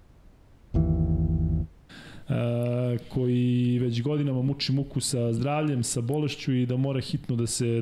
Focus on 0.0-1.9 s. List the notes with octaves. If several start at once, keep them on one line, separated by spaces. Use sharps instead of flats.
G1 D#2 E3